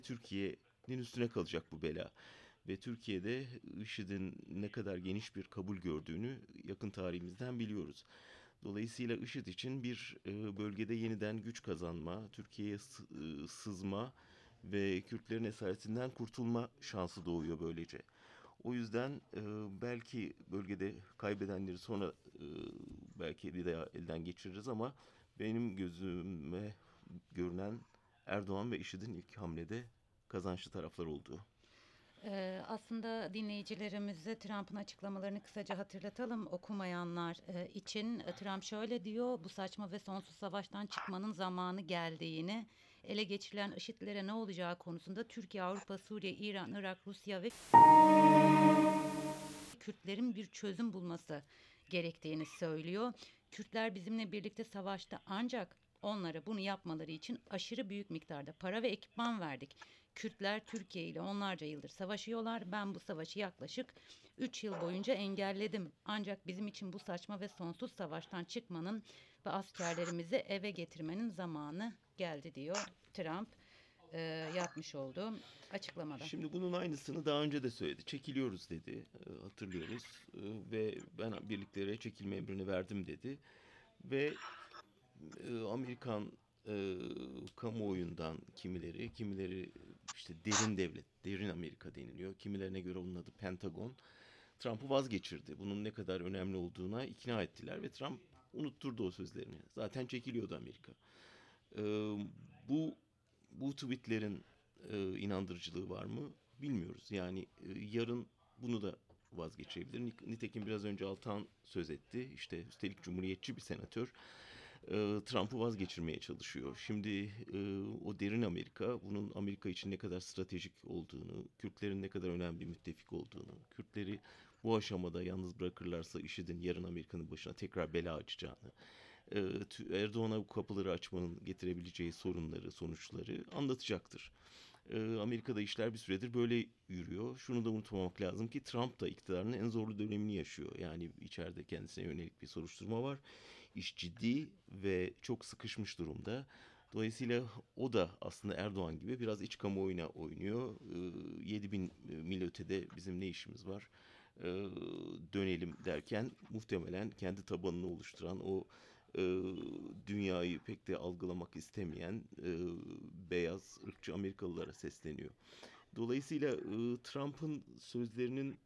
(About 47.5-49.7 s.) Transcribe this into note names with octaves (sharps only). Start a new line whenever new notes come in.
D3 G3 D#4 A#5